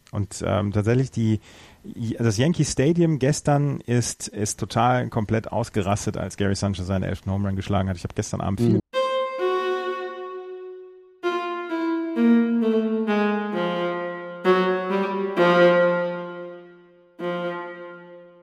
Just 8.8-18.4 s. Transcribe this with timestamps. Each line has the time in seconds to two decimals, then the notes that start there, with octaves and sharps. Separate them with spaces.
8.94 C5
9.40 F#4
11.23 F4
11.70 E4
12.16 A#3
12.62 A3
13.08 G#3
13.54 F3
14.45 F#3
14.91 G3
15.37 F3
17.21 F3